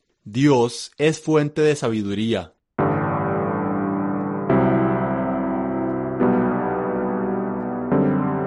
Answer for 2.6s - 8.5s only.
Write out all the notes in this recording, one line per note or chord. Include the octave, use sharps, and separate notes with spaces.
A1 G2 D3 G3
C2 C3 F#3 C4 E4
B1 B2 G3 B3
F#2 D3 G3 C4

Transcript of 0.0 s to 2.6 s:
Dios es fuente de sabiduría.